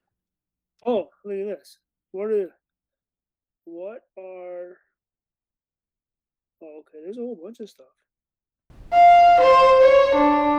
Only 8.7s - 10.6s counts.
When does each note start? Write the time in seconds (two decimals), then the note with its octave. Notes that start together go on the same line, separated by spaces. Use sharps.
8.93 F5
9.40 C5
9.82 C#5
10.15 D4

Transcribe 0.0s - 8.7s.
oh, look at this. What are what are oh okay, there's a whole bunch of stuff.